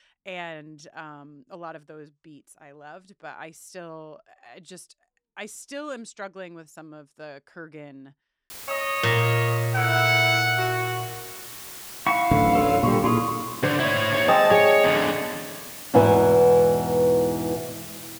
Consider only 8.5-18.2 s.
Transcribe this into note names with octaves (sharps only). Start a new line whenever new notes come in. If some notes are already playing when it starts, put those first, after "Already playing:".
C#5 D#5
A#2
A3 E4 F#5
F#4
E4 F5 F#5 C#6
D1 A1 D3
F#3 F4 A4
A#2 D3 G3 C#6
A#2 E4 F4 G#4
D3 C5
E4 C#5
D#2 C#5
G#3 C4 D#5 A5 D#6
G#4 C#5 D5
E2 D3
E2 G#2 B2 E3 E4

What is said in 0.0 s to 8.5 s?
and um, a lot of those beats I loved. But I still I just I still am struggling with some of the Kurgan